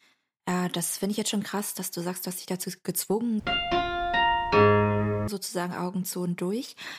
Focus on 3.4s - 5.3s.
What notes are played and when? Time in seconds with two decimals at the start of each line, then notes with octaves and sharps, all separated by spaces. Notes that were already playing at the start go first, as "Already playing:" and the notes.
3.47 F5
3.71 F4
4.14 A#5
4.52 G#2